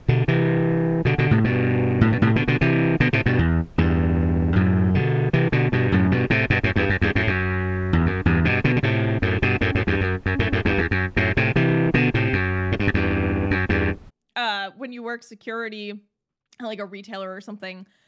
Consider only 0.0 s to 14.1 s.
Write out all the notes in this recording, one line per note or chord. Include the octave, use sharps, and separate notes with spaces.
B2 D3
C3 E3
B2 D3
B2 D3
A2 C3
G2 B2
A2
B2
A2 C3
B2 D3
B2 D3
C3 E3
B2 D3
A2 C3
G2 B2
E2
E2 G2
F#2 A2
B2 D3
C3 E3
B2 D3
G2 B2
F#2 A2
G2 B2
A2 C3
G2 B2
F#2 A2
E2 G2
F#2
E2 G2
F#2 A2
F#2
E2
F#2
E2 G2
G2 B2
B2 D3
D3
A2 C3
F#2 A2
G2 B2
F#2 A2
F#2 A2
E2 G2
F#2
F#2
F#2 A2
F#2 A2
E2 G2
E2
F#2
F#2 A2
A2 C3
C3 E3
B2 D3
A2 C3
F#2
A2
G2
F#2
E2 G2
F#2
E2 G2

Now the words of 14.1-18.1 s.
uh, when you work security, like a retailer or something,